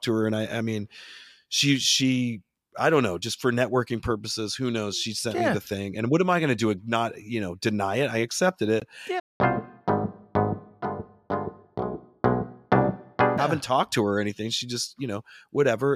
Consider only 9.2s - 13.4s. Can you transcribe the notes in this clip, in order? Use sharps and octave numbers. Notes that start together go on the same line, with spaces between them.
C2 B2 B3 F4 C5
G#1 G#2 G3 B3
G#1 G#2 G3 B3
G2 D3 G#3 B3 F4
G2 D3 G#3 B3 F4
B1 B2 G#3
B1 B2 G#3
C2 B2 G3 D4 G#4
B2 G3 D4 G#4